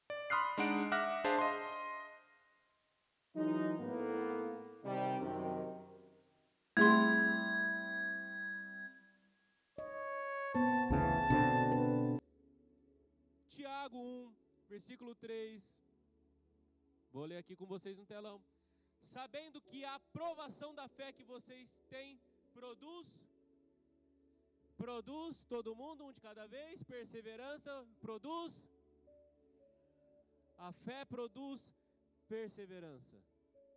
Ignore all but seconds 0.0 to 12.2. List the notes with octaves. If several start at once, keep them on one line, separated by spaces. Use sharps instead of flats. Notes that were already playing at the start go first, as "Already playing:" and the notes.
D5
B5 C6 D#6 F6 F#6 C7
G#3 D4 D#4 F#5 D7
E5 F#5 D6 F6 F#6 A#6
D4 G#4 C5 E5 F5 A5
D#5 C6
E3 F#3 G#3 D#4
A2 A#3 B3
C3 D#3 G3
F#2 C3 D#3
G3 A3 C4 E4 G#4 C6 G#6
C#5 D#5
B3 C5 A5
D2 C#3 E3 A5
B2 D3 C4 D4 F#4
B4